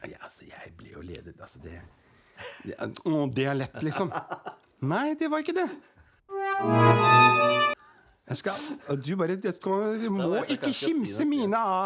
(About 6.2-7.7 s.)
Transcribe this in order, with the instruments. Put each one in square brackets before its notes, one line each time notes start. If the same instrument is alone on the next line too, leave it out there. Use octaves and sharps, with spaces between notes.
[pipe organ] G4
A#2 G#3 A#3 E4 G#4
B2 A5 D#6
D5